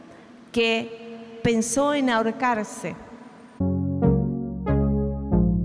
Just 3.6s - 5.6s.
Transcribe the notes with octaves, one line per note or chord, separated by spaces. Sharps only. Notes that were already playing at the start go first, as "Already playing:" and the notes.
Already playing: F#2 C#3 F#3 C#4
C#2 C#3 F#3 A#3
C#2 C#3 G#3 C#4 G#4
A#1 G#2 F3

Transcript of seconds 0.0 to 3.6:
que pensó en ahorcarse.